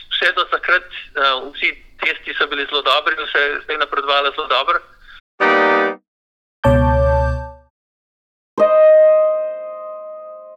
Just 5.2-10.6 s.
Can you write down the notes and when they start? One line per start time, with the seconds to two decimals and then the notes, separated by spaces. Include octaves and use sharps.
5.41 G3 A#3 B3 D#4 G4 D5
6.64 C#2 B2 C#5 A5 D6 G6
8.58 C5 D#5